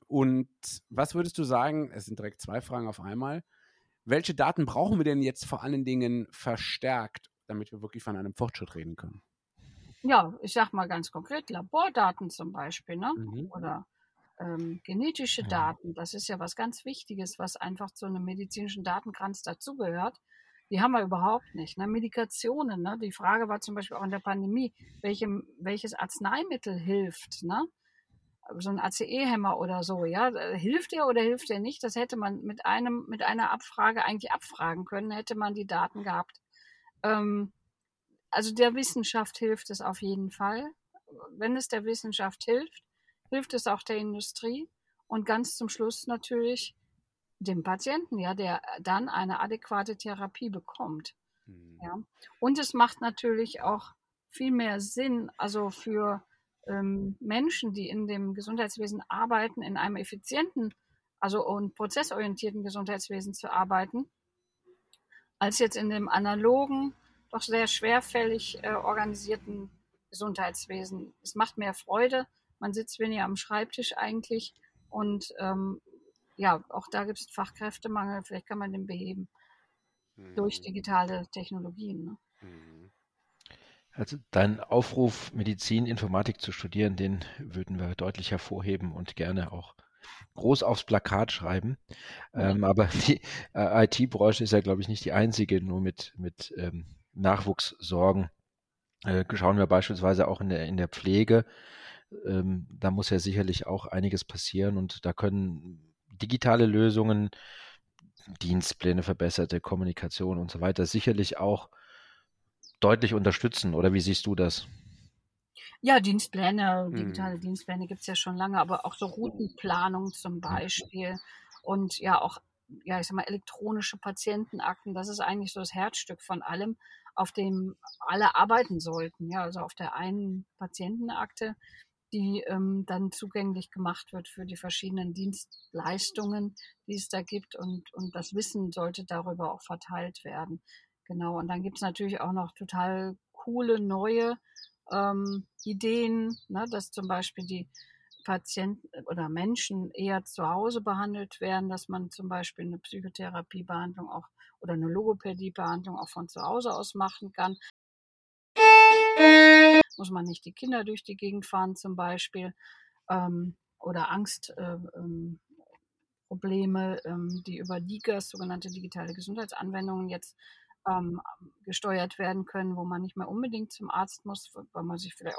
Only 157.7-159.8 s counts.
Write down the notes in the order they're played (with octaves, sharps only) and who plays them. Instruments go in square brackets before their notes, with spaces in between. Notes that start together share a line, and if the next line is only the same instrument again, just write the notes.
[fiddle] A4
D#4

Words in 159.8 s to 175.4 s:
Muss man nicht die Kinder durch die Gegend fahren zum Beispiel ähm, oder Angst. Äh, ähm, ähm, die über DIGAS, sogenannte digitale Gesundheitsanwendungen, jetzt ähm, gesteuert werden können, wo man nicht mehr unbedingt zum Arzt muss, weil man sich vielleicht